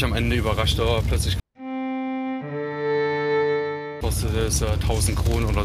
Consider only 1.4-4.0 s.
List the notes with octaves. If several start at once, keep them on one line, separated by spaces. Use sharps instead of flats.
C4
D3 A4